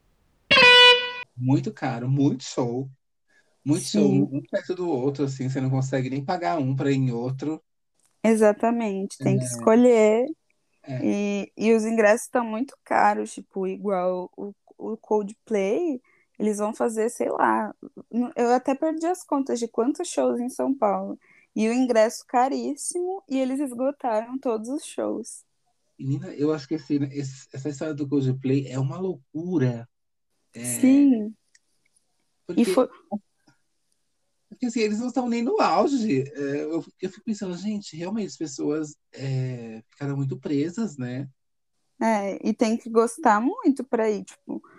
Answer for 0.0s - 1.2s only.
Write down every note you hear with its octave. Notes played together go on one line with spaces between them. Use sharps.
C#5
C5
B4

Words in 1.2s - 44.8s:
muito caro, muito show, muito show, Sim, um perto do outro, assim, você não consegue nem pagar um para ir em outro. exatamente. Tem que É, escolher é, e, e os ingressos estão muito caros, tipo, igual o, o Coldplay, eles vão fazer, sei lá, eu até perdi as contas de quantos shows em São Paulo. E o ingresso caríssimo e eles esgotaram todos os shows. menina, eu acho que esse, esse- essa história do Coldplay é uma loucura, é, Sim, e porque foi, Porque assim, eles não estão nem no auge. É, eu, eu fico pensando, gente, realmente as pessoas é, ficaram muito presas, né? é, e tem que gostar muito pra ir, tipo,